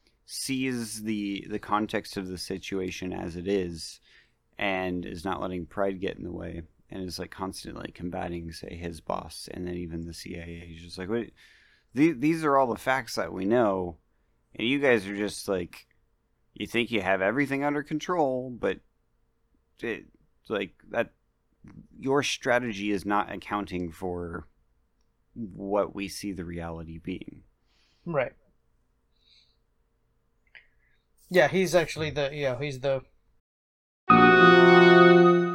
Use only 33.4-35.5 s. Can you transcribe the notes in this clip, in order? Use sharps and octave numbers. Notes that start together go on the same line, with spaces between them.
A#1 C3 F#4 D#6
F3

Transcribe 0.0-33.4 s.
sees the the context of the situation as it is and is not letting pride get in the way and is like constantly combating say his boss and then even the cia he's just like wait the- these are all the facts that we know and you guys are just like you think you have everything under control but it like that your strategy is not accounting for what we see the reality being Right. Yeah, he's actually the yeah he's the,